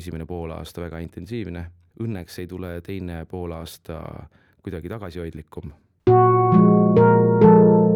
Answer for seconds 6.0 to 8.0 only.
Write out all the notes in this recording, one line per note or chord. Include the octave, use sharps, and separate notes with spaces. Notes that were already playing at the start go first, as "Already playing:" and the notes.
A#2 F#4
F3 G#3
A#2 A#4
F3 G#3 A4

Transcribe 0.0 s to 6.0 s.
esimene poolaasta väga intensiivne. Õnneks ei tule teine poolaasta kuidagi tagasihoidlikum